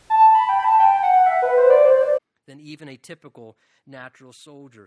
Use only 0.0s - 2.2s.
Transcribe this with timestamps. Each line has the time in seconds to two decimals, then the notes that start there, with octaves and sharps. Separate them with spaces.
0.10 A5
0.34 B5
0.49 G5
0.59 B5
0.64 A5
0.79 G5
1.03 F#5
1.15 F#5
1.26 E5
1.42 B4
1.57 C5
1.70 D5
1.85 C5
1.98 D5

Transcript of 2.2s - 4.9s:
than even a typical natural soldier.